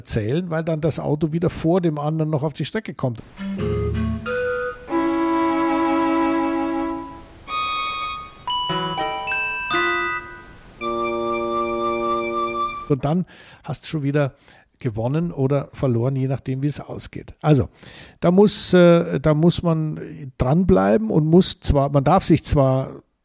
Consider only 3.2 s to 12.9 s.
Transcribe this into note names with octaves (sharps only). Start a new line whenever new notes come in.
G3
D#2 A2 F3 G#4
A3
B4 D#6 F6
C#4 E4
C#6 D#6
B5 F#7
E3 F#3
A4 D#5 G5
G6 E7
A#3 F4 D#6 F#6 B6
A#2 D6